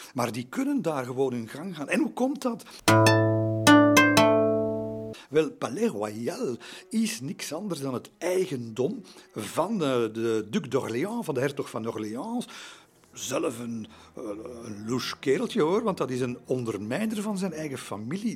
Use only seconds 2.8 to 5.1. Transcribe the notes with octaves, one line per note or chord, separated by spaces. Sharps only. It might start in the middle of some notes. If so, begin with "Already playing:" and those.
A2
A5
D4
C5
A3